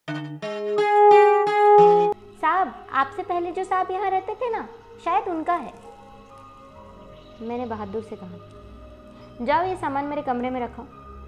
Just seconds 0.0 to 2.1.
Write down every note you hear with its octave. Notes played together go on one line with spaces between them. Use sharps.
D3
G#3
G#4
G4
G#4
F3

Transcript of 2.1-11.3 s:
साहब, आपसे पहले जो साहब यहाँ रहते थे ना, शायद उनका है। मैंने बहादुर से कहा, जाओ ये सामान मेरे कमरे में रखो।